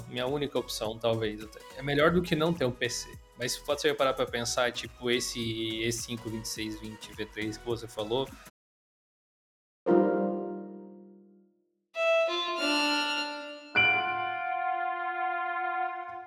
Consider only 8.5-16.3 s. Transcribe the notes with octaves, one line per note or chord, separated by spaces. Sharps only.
G3 D#4 F4 A#4 C5
E5
F4
D4 F6
F4 F#5 F#6 D7 F#7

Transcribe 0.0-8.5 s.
Minha única opção, talvez. Até. É melhor do que não ter um PC. Mas se você parar para pensar, tipo, esse E52620 V3 que você falou,